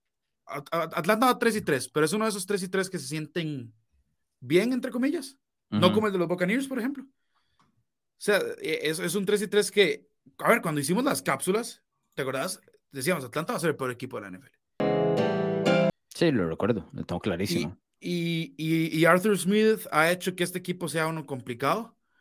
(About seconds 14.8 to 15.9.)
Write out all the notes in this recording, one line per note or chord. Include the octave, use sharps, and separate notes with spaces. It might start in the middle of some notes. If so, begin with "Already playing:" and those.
Already playing: E2 C#3 E3 G#3 C4 F#5
A2 E3 G3
E3 G3 C4 E4 F5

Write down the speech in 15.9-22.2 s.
Sí, lo recuerdo, lo tengo clarísimo. Y, y, y, Arthur Smith ha hecho que este equipo sea uno complicado,